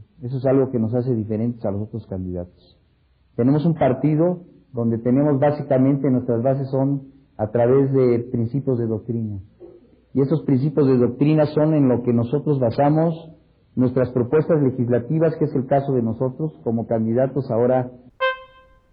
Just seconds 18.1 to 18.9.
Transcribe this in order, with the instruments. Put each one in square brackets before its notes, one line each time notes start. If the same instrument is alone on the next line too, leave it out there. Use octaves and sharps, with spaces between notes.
[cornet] C5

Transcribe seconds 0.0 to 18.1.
Eso es algo que nos hace diferentes a los otros candidatos. Tenemos un partido donde tenemos básicamente nuestras bases son a través de principios de doctrina. Y esos principios de doctrina son en lo que nosotros basamos nuestras propuestas legislativas, que es el caso de nosotros como candidatos ahora